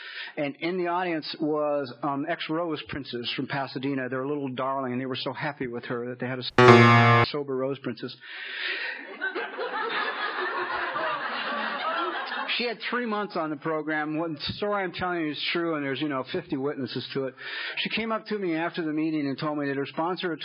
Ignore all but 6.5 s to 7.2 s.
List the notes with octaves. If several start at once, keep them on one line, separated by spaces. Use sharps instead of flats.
B2
A#2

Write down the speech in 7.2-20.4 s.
sober Rose Princess. She had three months on the program. The story I'm telling you is true, and there's you know 50 witnesses to it. She came up to me after the meeting and told me that her sponsor had